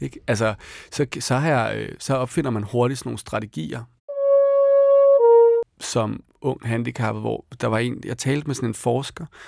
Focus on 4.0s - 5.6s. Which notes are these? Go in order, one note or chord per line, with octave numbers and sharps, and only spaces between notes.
C#5
A#4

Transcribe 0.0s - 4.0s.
Ikke? Altså, så, så, her, øh, så opfinder man hurtigt sådan nogle strategier,